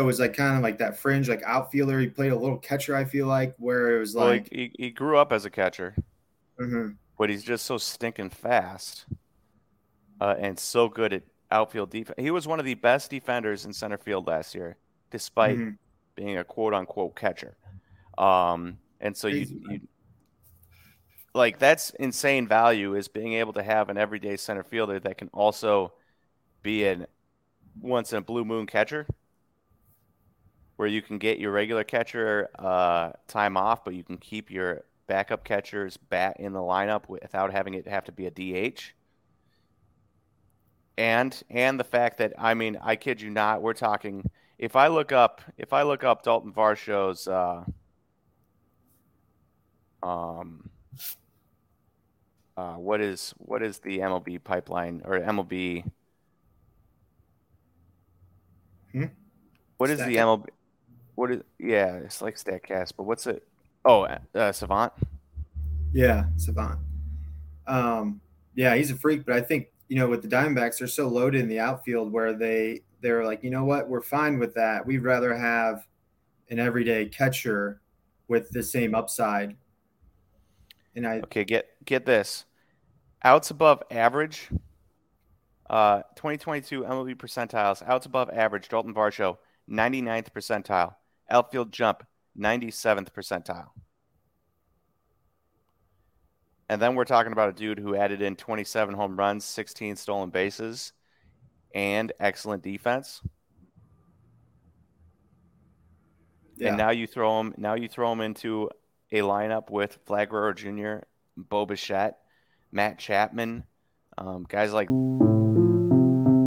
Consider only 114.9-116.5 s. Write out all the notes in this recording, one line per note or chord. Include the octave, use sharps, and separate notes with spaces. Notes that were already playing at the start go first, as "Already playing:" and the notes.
Already playing: C3
A2
F3
C3
C3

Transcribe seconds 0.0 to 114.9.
was like kind of like that fringe, like outfielder. He played a little catcher. I feel like where it was like he, he grew up as a catcher, mm-hmm. but he's just so stinking fast uh, and so good at outfield defense. He was one of the best defenders in center field last year, despite mm-hmm. being a quote unquote catcher. Um, and so you, you like that's insane value is being able to have an everyday center fielder that can also be an once in a blue moon catcher where you can get your regular catcher uh, time off, but you can keep your backup catchers bat in the lineup without having it have to be a DH. And and the fact that I mean, I kid you not, we're talking. If I look up, if I look up Dalton Varsho's uh, um, uh, what is what is the MLB pipeline or MLB? Hmm? What is the MLB? What is yeah? It's like Statcast, but what's it? Oh, uh, Savant. Yeah, Savant. Um, yeah, he's a freak, but I think you know with the Diamondbacks, they're so loaded in the outfield where they they're like, you know what, we're fine with that. We'd rather have an everyday catcher with the same upside and I okay, get get this. Outs above average. Uh, 2022 MLB percentiles. Outs above average. Dalton Varsho, 99th percentile. Outfield jump, 97th percentile. And then we're talking about a dude who added in 27 home runs, 16 stolen bases, and excellent defense. Yeah. And now you throw him. Now you throw him into a lineup with Guerrero Jr., Bo Bichette, Matt Chapman, um, guys like